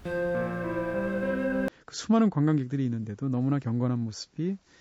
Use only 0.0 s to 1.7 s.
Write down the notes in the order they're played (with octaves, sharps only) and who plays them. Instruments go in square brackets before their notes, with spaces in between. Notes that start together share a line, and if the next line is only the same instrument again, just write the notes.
[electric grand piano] F3 [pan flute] C5
[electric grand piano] A#2
E4
G3
C4
G3